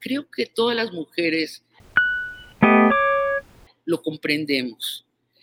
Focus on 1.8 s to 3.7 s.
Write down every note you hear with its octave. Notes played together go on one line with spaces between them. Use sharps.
F#6
A3 B3 G4 D#5
C#5 D6